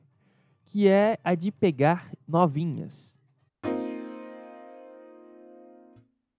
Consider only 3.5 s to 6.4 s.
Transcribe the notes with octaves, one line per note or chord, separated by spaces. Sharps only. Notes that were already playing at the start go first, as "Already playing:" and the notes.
A#3 C4 D#4 F4